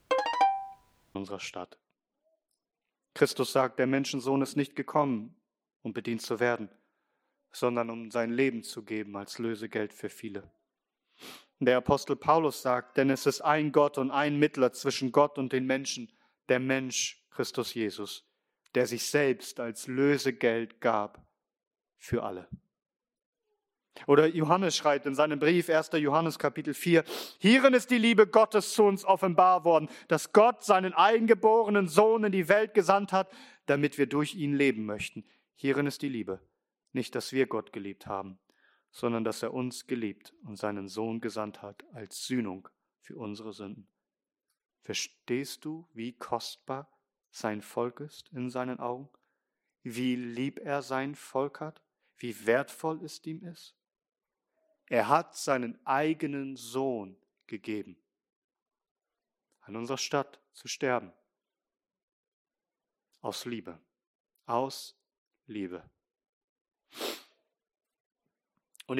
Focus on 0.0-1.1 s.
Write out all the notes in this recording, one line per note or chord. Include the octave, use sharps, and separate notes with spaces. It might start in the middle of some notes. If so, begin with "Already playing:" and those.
C5
G#5
A#5
B5
G5